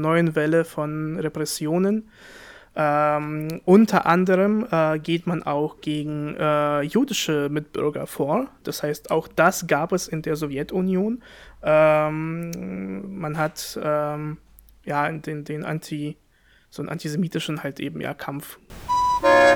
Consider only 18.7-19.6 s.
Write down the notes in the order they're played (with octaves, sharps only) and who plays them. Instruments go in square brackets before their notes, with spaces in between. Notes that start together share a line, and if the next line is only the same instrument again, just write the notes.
[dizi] B5
[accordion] B2 D#4 F4 [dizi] C#5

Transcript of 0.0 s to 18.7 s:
neuen Welle von Repressionen. Ähm, unter anderem äh, geht man auch gegen äh, jüdische Mitbürger vor. Das heißt, auch das gab es in der Sowjetunion. Ähm, man hat ähm, ja den, den Anti, so einen antisemitischen halt eben ja Kampf